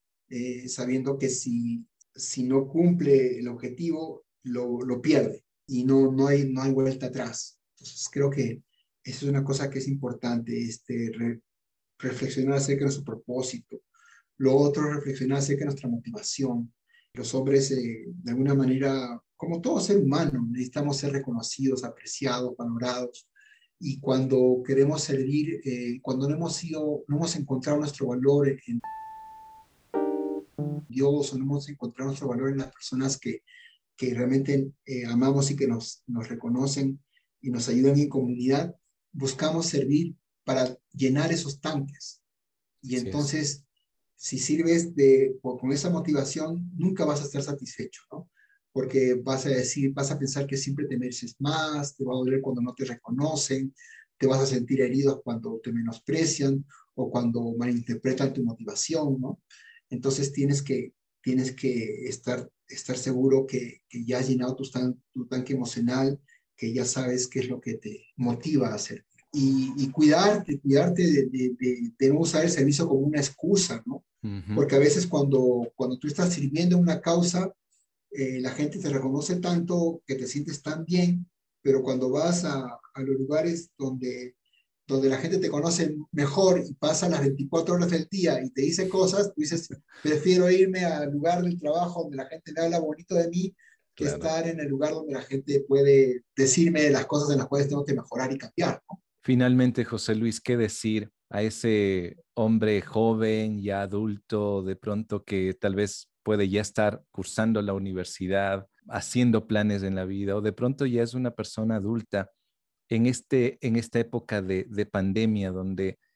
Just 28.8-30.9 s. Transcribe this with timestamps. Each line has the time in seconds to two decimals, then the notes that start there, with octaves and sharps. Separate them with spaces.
28.84 A5
29.94 D4 D#4 G4 A#4
30.59 D3 E3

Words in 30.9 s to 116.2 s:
Dios o no hemos encontrado nuestro valor en las personas que, que realmente eh, amamos y que nos, nos reconocen y nos ayudan en comunidad, buscamos servir para llenar esos tanques. Y entonces si sirves de, con esa motivación, nunca vas a estar satisfecho, ¿no? Porque vas a decir, vas a pensar que siempre te mereces más, te va a doler cuando no te reconocen, te vas a sentir herido cuando te menosprecian o cuando malinterpretan tu motivación, ¿no? Entonces tienes que, tienes que estar, estar seguro que, que ya has llenado tu, tu tanque emocional, que ya sabes qué es lo que te motiva a hacer. Y, y cuidarte, cuidarte de, de, de, no usar el servicio como una excusa, ¿no? Porque a veces cuando, cuando tú estás sirviendo una causa, eh, la gente te reconoce tanto que te sientes tan bien, pero cuando vas a, a los lugares donde donde la gente te conoce mejor y pasa las 24 horas del día y te dice cosas, tú dices, prefiero irme al lugar del trabajo donde la gente me habla bonito de mí que estar en el lugar donde la gente puede decirme las cosas en las cuales tengo que mejorar y cambiar. Finalmente, José Luis, ¿qué decir a ese hombre joven, ya adulto, de pronto que tal vez puede ya estar cursando la universidad, haciendo planes en la vida, o de pronto ya es una persona adulta en, este, en esta época de, de pandemia donde